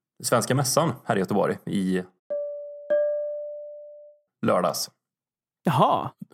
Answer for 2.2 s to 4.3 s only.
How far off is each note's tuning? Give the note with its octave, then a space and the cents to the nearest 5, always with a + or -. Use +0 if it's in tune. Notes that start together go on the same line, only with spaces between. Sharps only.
D5 -15
D5 +10